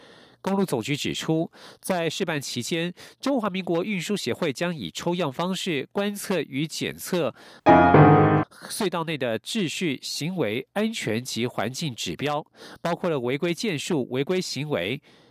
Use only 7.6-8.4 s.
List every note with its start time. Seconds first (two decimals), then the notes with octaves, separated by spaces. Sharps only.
7.66 F2 E4 D#5 G#5
7.94 G#2 D3 D#3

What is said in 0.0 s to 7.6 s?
公路总局指出，在试办期间，中华民国运输协会将以抽样方式观测与检测